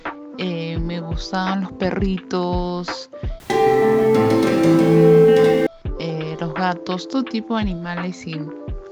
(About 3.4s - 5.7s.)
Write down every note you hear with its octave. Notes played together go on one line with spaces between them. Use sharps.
D3 G4
C3
A3
A3
A2 C4
C3 C4
G3
E3 C4
E3 G3
E3 A3
C4
C4
C4
D3
E3 C4